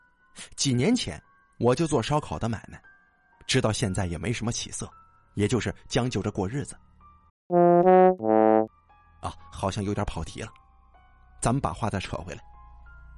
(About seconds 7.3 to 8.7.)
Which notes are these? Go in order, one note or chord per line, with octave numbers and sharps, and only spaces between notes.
F3
F#3
A2